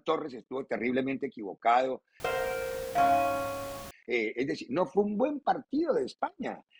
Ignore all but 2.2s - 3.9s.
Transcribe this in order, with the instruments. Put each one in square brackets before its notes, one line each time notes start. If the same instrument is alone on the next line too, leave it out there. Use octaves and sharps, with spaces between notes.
[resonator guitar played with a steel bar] A#4 C5 [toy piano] F#5
[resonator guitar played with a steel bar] G#2 C#4 [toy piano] F5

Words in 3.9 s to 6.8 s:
Eh, es decir, no fue un buen partido de España.